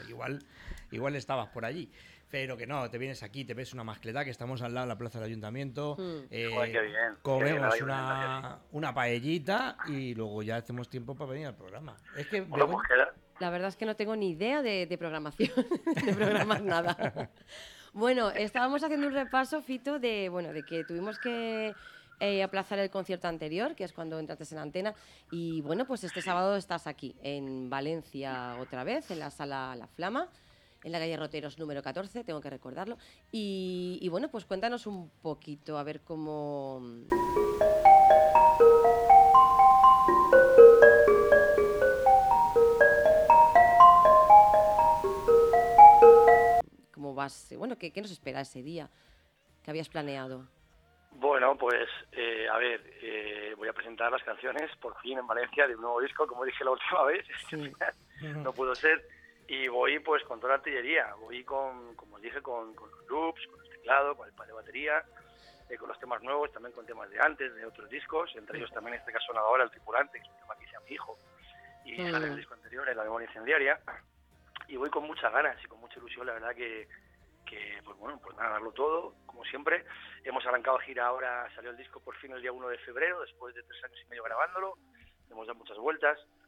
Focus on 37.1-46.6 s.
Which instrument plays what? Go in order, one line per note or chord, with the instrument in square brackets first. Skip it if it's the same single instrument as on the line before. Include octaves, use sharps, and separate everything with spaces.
[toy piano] F4
G#4
D#5
G5
D#5
A#5
A#4
F5
G5
C6
G5
C6
F4
C5
A#4
D5
G#4
D5
G#4
C5
G5
A#5
A#4
D5
D#5
A#5
F5
C6
D#5
G#5
D#5
A#5
G4
A#4
F5
G#5
A#4
F5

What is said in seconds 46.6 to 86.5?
cómo vas, bueno, qué, qué nos espera ese día que habías planeado. Bueno, pues eh, a ver, eh, voy a presentar las canciones por fin en Valencia de un nuevo disco, como dije la última vez, no pudo ser. Y voy pues con toda la artillería, voy con, como dije, con, con los loops, con el teclado, con el par de batería, eh, con los temas nuevos, también con temas de antes, de otros discos, entre ellos también en este caso ahora El Tripulante, que es un tema que hice a mi hijo, y Mm. sale el disco anterior, en La Memoria Incendiaria. Y voy con muchas ganas y con mucha ilusión, la verdad que, que pues bueno, pues nada, darlo todo, como siempre. Hemos arrancado gira ahora, salió el disco por fin el día 1 de febrero, después de tres años y medio grabándolo, hemos dado muchas vueltas